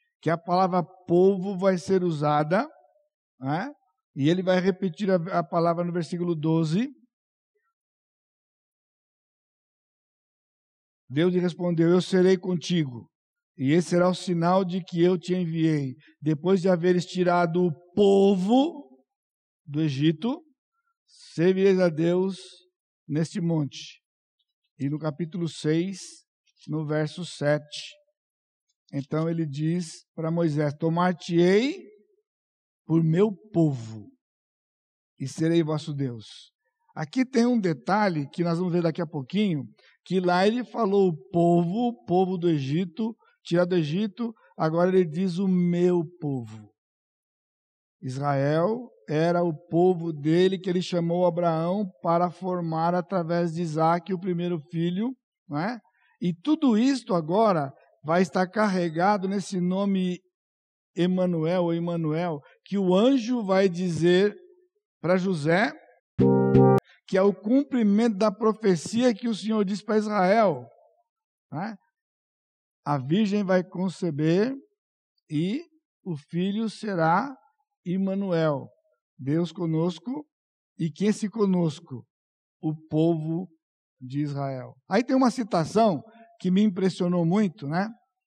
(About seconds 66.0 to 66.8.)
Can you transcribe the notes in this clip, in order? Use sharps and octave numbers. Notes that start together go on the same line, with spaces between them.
C3 G3 C4 G4 A#4
C3 G3 C4 G4 A#4